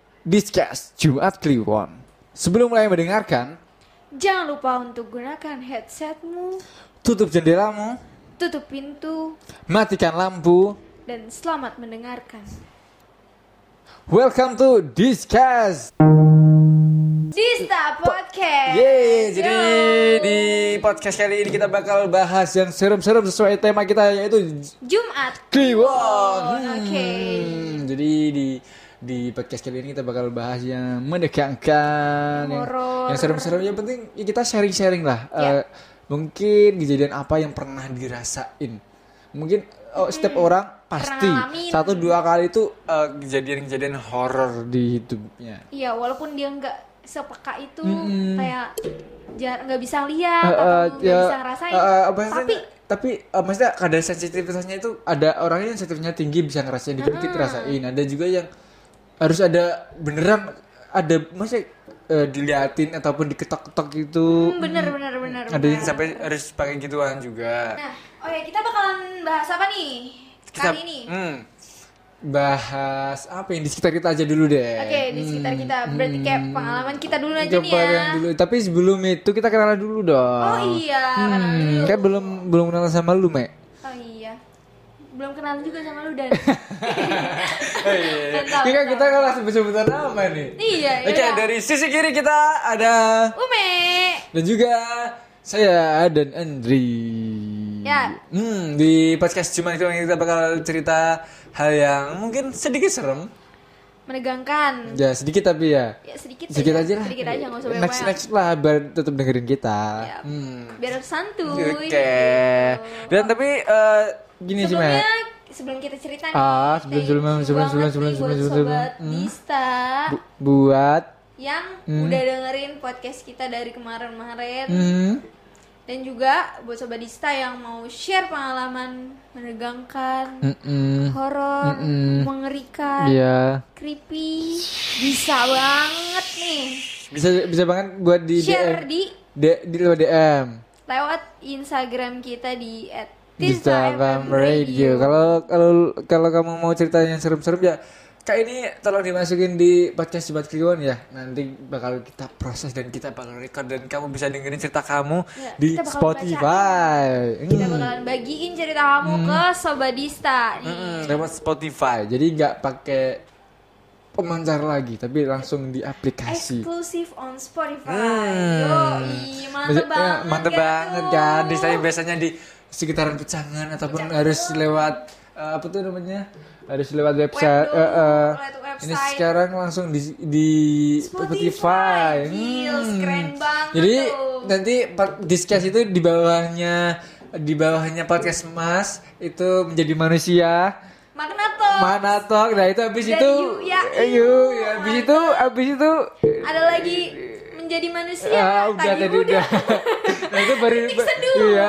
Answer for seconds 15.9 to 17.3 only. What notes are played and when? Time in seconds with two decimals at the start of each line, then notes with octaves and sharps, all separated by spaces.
16.00 D#3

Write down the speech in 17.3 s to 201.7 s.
Dista Podcast. Yeay, jadi Yo. di podcast kali ini kita bakal bahas yang serem-serem sesuai tema kita yaitu Jumat. Kliwon. Oke. Hmm, Jadi di di podcast kali ini kita bakal bahas yang menegangkan, yang, yang serem-serem. Yang penting ya kita sharing-sharing lah. Ya. Eh, mungkin kejadian apa yang pernah dirasain. Mungkin oh, setiap orang pasti satu dua kali itu eh, kejadian-kejadian horor di hidupnya. Iya, walaupun dia nggak sepeka itu Mm-mm. kayak nggak bisa lihat Eh, atau eh, nggak ya, bisa ngerasain. eh, apa Tapi tapi eh, maksudnya kadar sensitivitasnya itu ada orangnya yang sensitifnya tinggi bisa ngerasain dikit-dikit rasain ada juga yang harus ada beneran ada maksudnya eh, diliatin ataupun diketok-ketok gitu Hmm, bener bener bener. ada yang sampai harus pakai gituan juga Nah, oke kita bakalan bahas apa nih kita kali ini? hmm, bahas apa yang di sekitar kita aja dulu deh Oke, di sekitar kita berarti kayak pengalaman kita dulu aja nih Hmm. Ya. yang dulu tapi sebelum itu kita kenalan dulu dong Oh iya, kenalan hmm, dulu. kan belum belum kenalan sama lu Mek Oh. Belum kenal juga sama lu dan. Oh, iya, iya. Mantap, Ini kan kita kan langsung sebut-sebutan nama nih. Iya, Oke, dari sisi kiri kita ada Ume. dan juga saya dan Andri. Ya. Hmm, di podcast cuma itu kita bakal cerita hal yang mungkin sedikit serem. Menegangkan. Ya, sedikit tapi ya. Ya sedikit. Sedikit saja. aja lah. Sedikit aja nggak usah Next banyak-banyak. next lah biar tetap dengerin kita. Ya. Hmm. Biar santuy. Oke. gitu. Dan tapi eh, gini sih, Sebelumnya sebelum kita cerita nih. Ah, sebelum- sebelum- you sebelum- banget sebelum- nih sebelum- buat sebelum- sobat sebelum- hmm. Dista Bu- buat yang Hmm. udah dengerin podcast kita dari kemarin-kemarin. hmm, Dan juga buat sobat Dista yang mau share pengalaman menegangkan, mm-mm. horor, Mm-mm. mengerikan, Iya. creepy, bisa banget nih Bisa bisa banget buat di share DM. di D, di lewat DM. lewat Instagram kita di Instagram Radio. Kalau kalau kalau kamu mau cerita yang serem-serem ya kayak ini tolong dimasukin di podcast Sobat Kliwon ya. Nanti bakal kita proses dan kita bakal record dan kamu bisa dengerin cerita kamu Ya, di Spotify. kita Hmm. bakalan bagiin cerita kamu ke sobat Dista nih. Mm-mm, lewat Spotify. Jadi nggak pakai pemancar lagi, tapi langsung di aplikasi. Eksklusif on Spotify. Hmm. Yoi, mantep ya, banget. mantep kan banget tuh? kan. Di saya biasanya di sekitaran pecangan ataupun harus lewat eh, apa tuh namanya? Harus lewat website. dulu, eh, eh. lewat Ini website. sekarang langsung di di Spotify. Spotify. Gils, keren banget Jadi tuh. nanti discuss itu di bawahnya di bawahnya podcast Mas itu menjadi manusia. Mana talk? Nah itu habis Dan itu you, ya, eh, ya, habis itu habis itu Ada lagi menjadi manusia. Ah, udah tadi, tadi udah. udah. nah itu baru dulu, iya, ya.